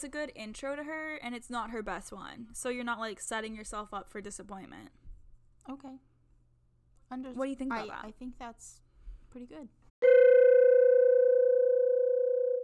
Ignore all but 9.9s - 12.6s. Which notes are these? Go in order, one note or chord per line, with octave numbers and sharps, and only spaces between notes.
B4 C5